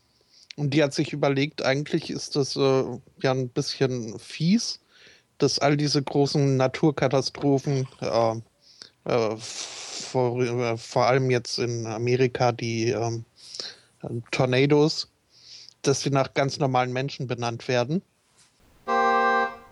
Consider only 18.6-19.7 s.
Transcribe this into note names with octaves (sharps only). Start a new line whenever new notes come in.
A#3 G4 C5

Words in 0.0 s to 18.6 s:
Und die hat sich überlegt, eigentlich ist das äh, ja ein bisschen fies, dass all diese großen Naturkatastrophen, äh, äh, vor, äh, vor, allem jetzt in Amerika die ähm, Tornados, dass sie nach ganz normalen Menschen benannt werden.